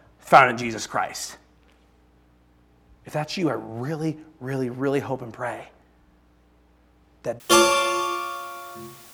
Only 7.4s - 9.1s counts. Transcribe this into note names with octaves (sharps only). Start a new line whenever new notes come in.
F4 C#5 F5 A5 D6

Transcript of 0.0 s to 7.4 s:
found in Jesus Christ. If that's you, I really, really, really hope and pray that